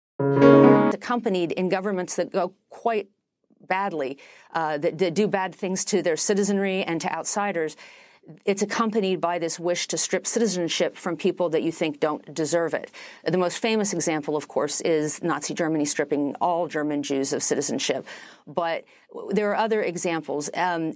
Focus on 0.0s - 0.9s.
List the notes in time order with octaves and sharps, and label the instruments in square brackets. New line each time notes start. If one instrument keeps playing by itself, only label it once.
[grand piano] C#3
C#3
[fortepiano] A#3 C#4
[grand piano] D#4
[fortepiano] G#3 B3